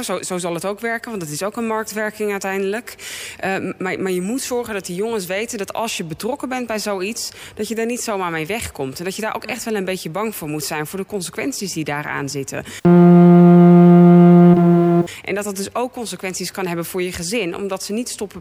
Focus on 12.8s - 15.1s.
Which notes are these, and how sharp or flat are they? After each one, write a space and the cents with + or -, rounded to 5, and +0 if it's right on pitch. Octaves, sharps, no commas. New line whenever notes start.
F3 +0
F3 -25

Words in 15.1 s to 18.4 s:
En dat dat dus ook consequenties kan hebben voor je gezin, omdat ze niet stoppen